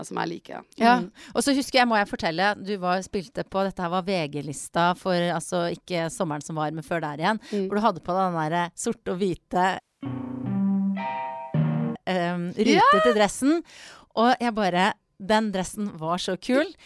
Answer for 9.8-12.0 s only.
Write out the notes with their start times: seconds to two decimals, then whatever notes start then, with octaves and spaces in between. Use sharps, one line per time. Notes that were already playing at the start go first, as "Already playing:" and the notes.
10.03 B2 C#4
10.46 G3
10.97 E5 G5 A#5
11.54 D#3 F#3 A#3 D5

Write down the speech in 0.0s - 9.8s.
som jeg liker. Ja. Mm. Og så husker jeg, må jeg fortelle, du var, spilte på Dette her var VG-lista for altså ikke sommeren som var, men før der igjen. Mm. Hvor du hadde på deg den derre sorte og hvite